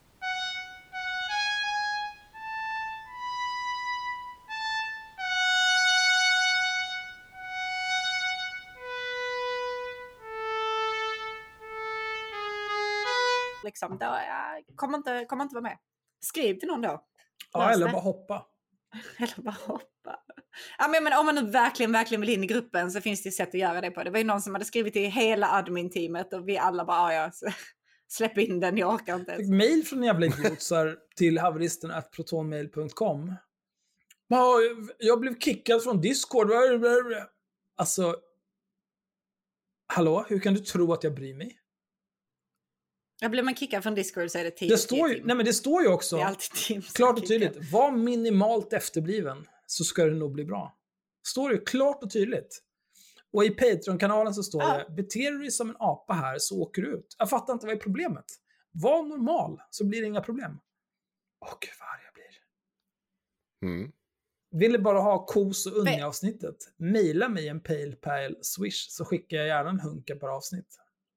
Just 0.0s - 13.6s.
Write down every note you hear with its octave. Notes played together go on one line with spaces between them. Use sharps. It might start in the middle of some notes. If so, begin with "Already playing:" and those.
F#5
F#5
G#5
G#5
A5
B5
A5
F#5
F#5
B4
A4
A4
G#4
G#4
B4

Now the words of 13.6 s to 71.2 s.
Liksom. Då, ja, kommer, inte, kommer inte vara med. Skriv till någon då. Ja, eller bara hoppa. Eller bara hoppa. Ja, men, men om man nu verkligen, verkligen vill in i gruppen så finns det sätt att göra det på. Det var ju någon som hade skrivit till hela admin-teamet och vi alla bara, "Ah, ja, släpp in den, jag orkar inte. fick mail från jävla idiotsar till haveristen protonmail.com. Ja, Jag blev kickad från Discord. Alltså... Hallå, hur kan du tro att jag bryr mig? Ja, blir man kickad från Discord så är det 10 Det står ju, nej men det står ju också, Det är alltid som klart och tydligt, var minimalt efterbliven så ska det nog bli bra. Står det ju klart och tydligt. Och i Patreon-kanalen så står Ja. det, beter du dig som en apa här så åker du ut. Jag fattar inte, vad är problemet? Var normal så blir det inga problem. Åh gud vad arg jag blir. Mm. Vill du bara ha kos och unge-avsnittet? Maila mig en pale pile swish så skickar jag gärna en hunka per avsnitt.